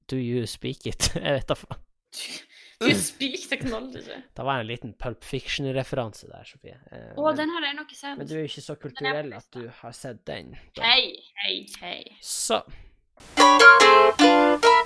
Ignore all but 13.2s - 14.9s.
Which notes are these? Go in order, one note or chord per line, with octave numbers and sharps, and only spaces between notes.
D4 G4 C#5 B5
A#3 C#5 C6 F6
A3 C4 G#4 C5
D4 F4 B4
A#4 E5 B5